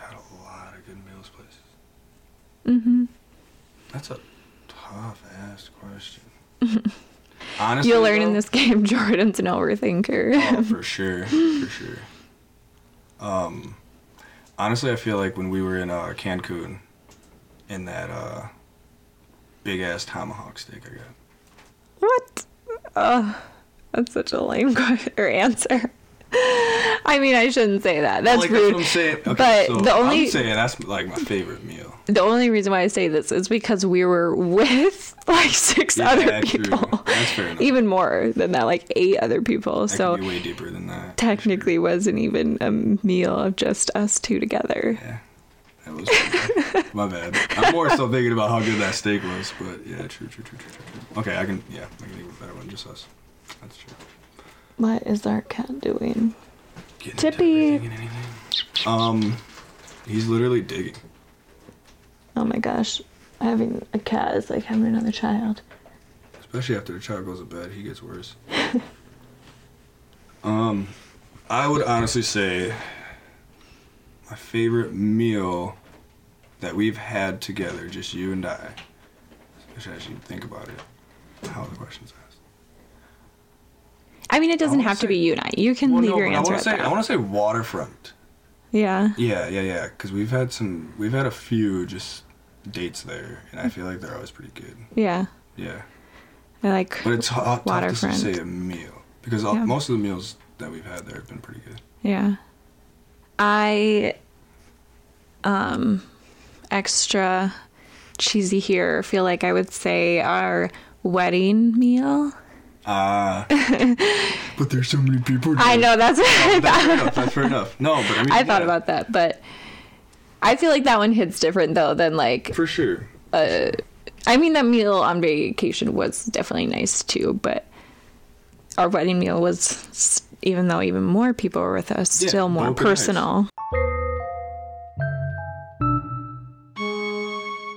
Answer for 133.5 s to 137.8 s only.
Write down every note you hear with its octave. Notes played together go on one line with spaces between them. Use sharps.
A5 C#6
D#2 B4 C5 D#6 A#6 C7
F5
F#2 C#3 E5 G6
G#5
G#1 B2 D4 E6
G#3 C#6